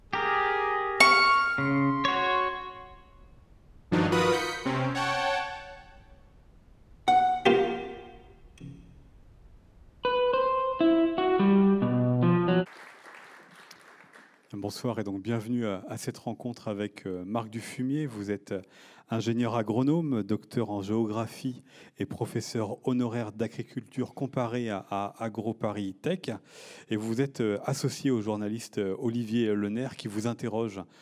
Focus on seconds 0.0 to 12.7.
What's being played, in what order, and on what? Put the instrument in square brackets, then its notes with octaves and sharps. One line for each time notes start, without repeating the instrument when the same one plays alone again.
[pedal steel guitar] G4 A#4 [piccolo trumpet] G#4
[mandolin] C#6 [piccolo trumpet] F6
[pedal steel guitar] C#3 [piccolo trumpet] C6
[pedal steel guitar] F#4 C#5
[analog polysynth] G2 D#3 F3 F#3 D4 D#4
F4 F#4 A#4 B4 B5 D#6
G6 B6 C#7
C3 C4 C#4
C#5 F#5 G5 A5
[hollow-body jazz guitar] F#5
[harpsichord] A#3 F4 G4
[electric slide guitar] B4
C5
E4
F#4
G3
B2
F3
F#3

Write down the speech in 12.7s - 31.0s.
Bonsoir et donc bienvenue à, cette rencontre avec Marc Dufumier. Vous êtes ingénieur agronome, docteur en géographie et professeur honoraire d'agriculture comparée à, AgroParis Tech. Et vous êtes euh, associé au journaliste euh, Olivier Lener qui vous interroge